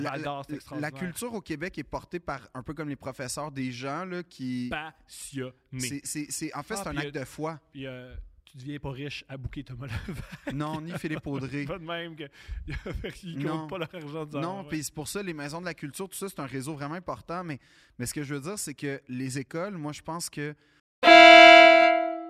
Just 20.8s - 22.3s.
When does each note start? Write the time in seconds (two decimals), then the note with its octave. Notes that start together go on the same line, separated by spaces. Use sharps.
21.04 E4 F5